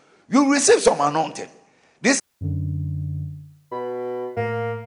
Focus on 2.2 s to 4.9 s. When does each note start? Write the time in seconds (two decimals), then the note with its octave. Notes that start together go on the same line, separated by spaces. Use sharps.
2.41 F#2 D3
3.72 B2 B5
4.37 A2 A#3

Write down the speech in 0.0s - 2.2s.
you receive some anointing. This